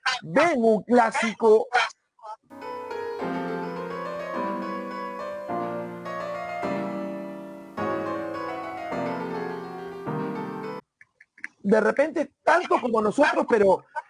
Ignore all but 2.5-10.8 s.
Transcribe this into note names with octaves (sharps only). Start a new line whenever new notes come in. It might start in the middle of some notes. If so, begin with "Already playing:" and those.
Already playing: F#2 F#3 B3 D#4
A4 B4
G#4 A#4
F3 G#3 C4 F4 G4 A4
G4 A4
G4 A4
A4 B4
A#4 C5
B4 C#5
C5 D5
C#5 D#5
G3 B3 E4 C5 D5
B4 C#5
B4 C#5
C5 D5
A#2 F3 A#3 D4 F4
C#5 D#5
D5 E5
D#5 F5
D#5 F5
C#3 E3 G3 A#3 D5 E5
G#2 E3 G#3 C#4 F#4 C#5 D#5
C5 D5
B4 C#5
E5 F#5
E5 F#5
D#5 F5
C3 F3 A#3 D5 E5
A4 B4
G4 A4
A4
F#4 G#4
G4
F#4
G4
G4
C3 D#3 G3 A#3 G4
G4 A4
A4 B4